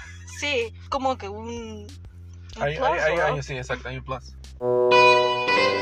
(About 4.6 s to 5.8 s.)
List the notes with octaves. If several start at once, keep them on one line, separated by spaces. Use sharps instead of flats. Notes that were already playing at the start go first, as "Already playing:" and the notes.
Already playing: B2
B4
G2 B4
C5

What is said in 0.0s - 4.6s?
Sí, como que un... un Hay, plus, hay, hay, ¿verdad? hay- sí, exacto, hay un plus.